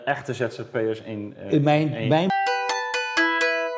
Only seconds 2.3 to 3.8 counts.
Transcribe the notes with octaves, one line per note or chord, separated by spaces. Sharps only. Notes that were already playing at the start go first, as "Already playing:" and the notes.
Already playing: G4
B4
A5
B4
E4
B4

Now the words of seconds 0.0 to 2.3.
echte ZZP'ers in, eh, in mijn, één- mijn